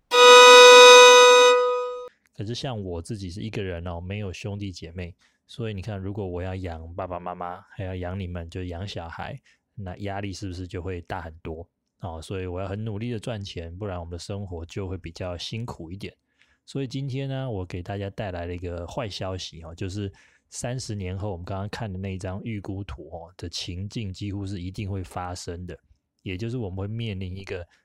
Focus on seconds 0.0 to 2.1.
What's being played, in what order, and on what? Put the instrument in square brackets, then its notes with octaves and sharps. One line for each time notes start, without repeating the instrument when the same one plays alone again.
[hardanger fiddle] B4 D#6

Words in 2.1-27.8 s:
可是像我自己是一个人哦，没有兄弟姐妹，所以你看，如果我要养爸爸妈妈，还要养你们，就养小孩，那压力是不是就会大很多哦？所以我要很努力的赚钱，不然我们的生活就会比较辛苦一点。所以今天呢，我给大家带来了一个坏消息哦，就是。三十年后，我们刚刚看的那张预估图哦的情境，几乎是一定会发生的。也就是我们会面临一个